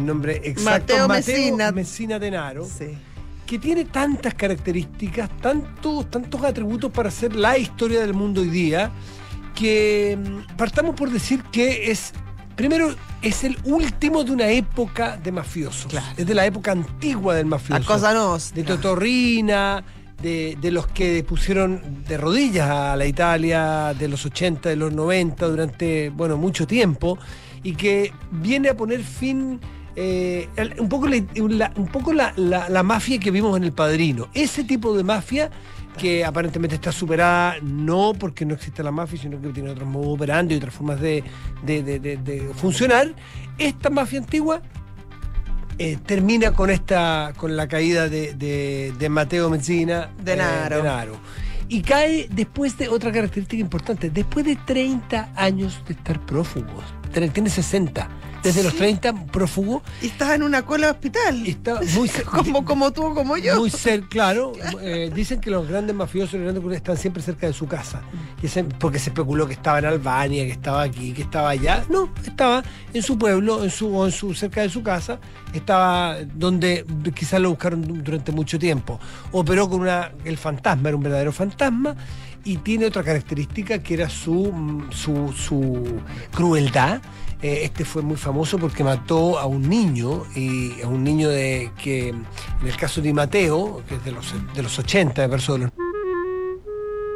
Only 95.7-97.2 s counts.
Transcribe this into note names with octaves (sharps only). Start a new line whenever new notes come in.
F4
G#4
F#4
F4
F#4
G#4